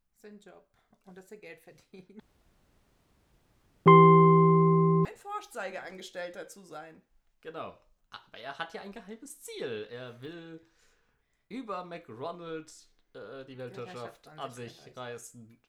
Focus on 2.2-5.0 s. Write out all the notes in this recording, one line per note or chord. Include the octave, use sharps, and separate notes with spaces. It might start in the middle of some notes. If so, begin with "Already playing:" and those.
E3 G4 C6